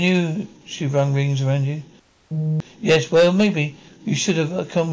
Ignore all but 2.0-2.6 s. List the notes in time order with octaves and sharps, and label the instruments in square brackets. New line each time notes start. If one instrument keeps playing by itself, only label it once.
[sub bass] D#3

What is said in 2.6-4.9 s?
Yes, well maybe you should have come